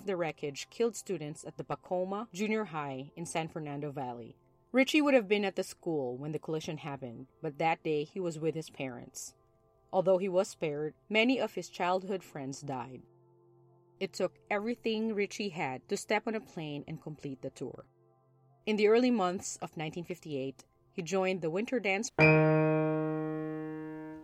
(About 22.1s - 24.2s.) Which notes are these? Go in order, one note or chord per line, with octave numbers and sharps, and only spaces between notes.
D#3 D7 D#7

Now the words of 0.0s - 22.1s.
the wreckage killed students at the Pacoima Junior High in San Fernando Valley. Ritchie would have been at the school when the collision happened, but that day he was with his parents. Although he was spared, many of his childhood friends died. It took everything Ritchie had to step on a plane and complete the tour. In the early months of 1958, he joined the Winter Dance